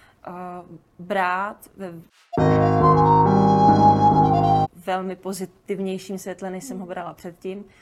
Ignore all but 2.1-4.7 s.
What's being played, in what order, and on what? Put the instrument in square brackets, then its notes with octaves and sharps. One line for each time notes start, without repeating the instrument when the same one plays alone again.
[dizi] F5
[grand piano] G#1 [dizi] D#5
[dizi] F5
[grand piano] G#1 [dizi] C6
[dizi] G#5
A#5
[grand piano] G3 [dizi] G#5
[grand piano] G#2
[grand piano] G#1 [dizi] G#5
[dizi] G5
F5
G5